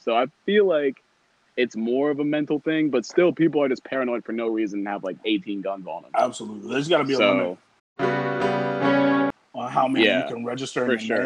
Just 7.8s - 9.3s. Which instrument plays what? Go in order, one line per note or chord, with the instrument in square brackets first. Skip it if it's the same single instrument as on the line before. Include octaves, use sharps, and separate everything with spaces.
[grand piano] C#3 G3 B3 [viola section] F#4
[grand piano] C#3 G3 B3
[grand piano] C#3 G3 B3 [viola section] C#4